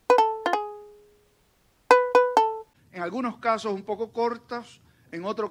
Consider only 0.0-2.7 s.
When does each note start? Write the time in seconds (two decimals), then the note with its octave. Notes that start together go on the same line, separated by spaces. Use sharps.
0.10 B4
0.18 A4
0.46 F4
0.53 G#4
1.91 B4
2.15 B4
2.37 A4